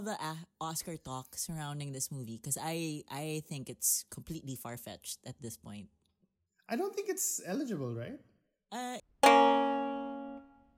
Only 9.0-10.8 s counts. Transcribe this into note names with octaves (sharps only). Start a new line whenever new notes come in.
A#3 C#4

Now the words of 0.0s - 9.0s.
the Oscar talk surrounding this movie? Because I I think it's completely far fetched at this point. I don't think it's eligible, right? Uh,